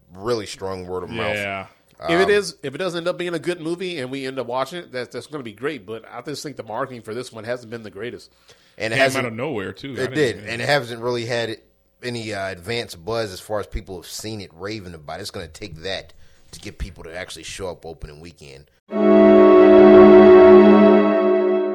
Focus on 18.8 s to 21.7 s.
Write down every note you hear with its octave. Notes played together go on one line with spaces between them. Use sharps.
G#3 D#4 F#4 C#5 E5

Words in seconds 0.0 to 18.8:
really strong word of mouth. yeah. if it is, if it does end up being a good movie and we end up watching it, that, that's going to be great. But I just think the marketing for this one hasn't been the greatest. and it Came out hasn't. of nowhere too. It didn't- did, and it hasn't really had any uh, advanced buzz as far as people have seen it raving about. it. It's going to take that to get people to actually show up opening weekend.